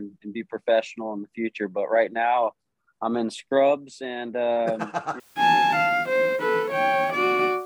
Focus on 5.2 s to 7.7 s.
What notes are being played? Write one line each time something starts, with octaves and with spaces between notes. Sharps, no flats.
G#5 A5
F5
C5
A4 B4
C#5 G5
F#4 D5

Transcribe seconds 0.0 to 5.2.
and, and be professional in the future. But right now, I'm in scrubs, and um, you